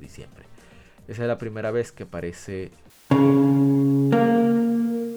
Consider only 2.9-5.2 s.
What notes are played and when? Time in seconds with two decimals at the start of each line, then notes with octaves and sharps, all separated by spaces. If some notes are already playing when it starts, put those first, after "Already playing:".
3.11 C#3
4.12 A#3